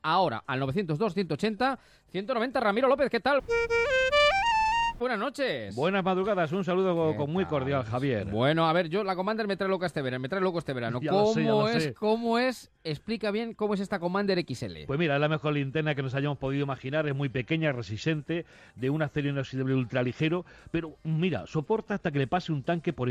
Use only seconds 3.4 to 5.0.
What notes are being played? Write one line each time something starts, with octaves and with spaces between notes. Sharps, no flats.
A#4
A#4
D5
C5
D5
G5
A#5
A5
A#5